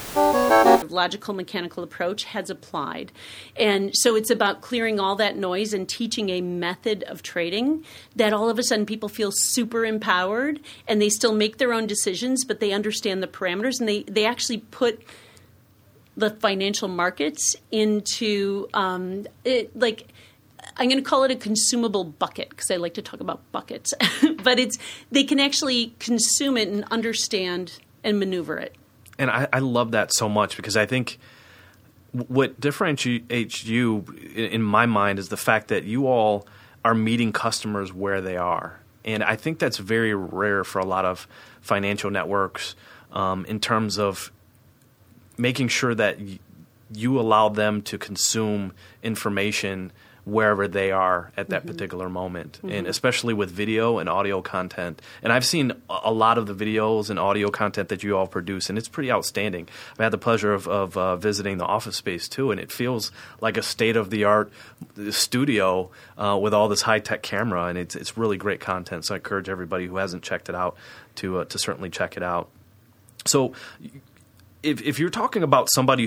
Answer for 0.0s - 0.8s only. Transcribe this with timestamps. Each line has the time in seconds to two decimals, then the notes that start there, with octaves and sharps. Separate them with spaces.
0.16 D4 G4
0.33 B3 C#5
0.50 E4 A4 C#5 G5
0.65 A#3 C#4 F#4 G4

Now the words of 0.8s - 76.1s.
of logical mechanical approach has applied. And so it's about clearing all that noise and teaching a method of trading that all of a sudden people feel super empowered and they still make their own decisions, but they understand the parameters and they, they actually put the financial markets into um, it, like I'm going to call it a consumable bucket because I like to talk about buckets. but it's they can actually consume it and understand and maneuver it. And I, I love that so much because I think what differentiates you in my mind is the fact that you all are meeting customers where they are. And I think that's very rare for a lot of financial networks um, in terms of making sure that you allow them to consume information wherever they are at that mm-hmm. particular moment, mm-hmm. and especially with video and audio content. And I've seen a lot of the videos and audio content that you all produce, and it's pretty outstanding. I've had the pleasure of, of uh, visiting the office space too, and it feels like a state of the art studio uh, with all this high tech camera, and it's it's really great content. So I encourage everybody who hasn't checked it out to uh, to certainly check it out. So if, if you're talking about somebody